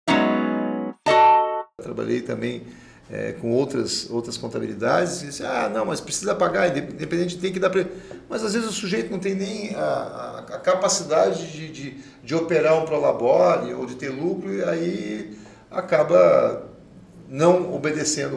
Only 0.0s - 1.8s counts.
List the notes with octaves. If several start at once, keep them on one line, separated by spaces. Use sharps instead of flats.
F#3 G#3 B3 C#4 D#4 E5
F#4 A4 D#5 A5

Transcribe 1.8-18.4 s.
trabalhei também é, com outras, outras contabilidades, e diz, ah, não, mas precisa pagar, independente tem que dar para Mas às vezes o sujeito não tem nem a, a, a capacidade de, de, de, operar um prolabore ou de ter lucro, e aí acaba não obedecendo